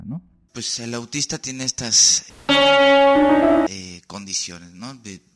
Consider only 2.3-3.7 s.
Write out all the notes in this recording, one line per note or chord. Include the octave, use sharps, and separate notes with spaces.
C#4
D4
D#4
E4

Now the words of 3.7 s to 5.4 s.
eh, condiciones, ¿no?